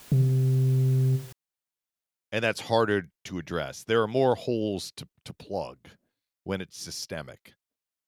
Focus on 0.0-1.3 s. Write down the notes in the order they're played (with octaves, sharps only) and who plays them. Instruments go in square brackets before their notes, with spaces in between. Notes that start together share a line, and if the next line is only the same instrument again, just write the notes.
[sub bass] C3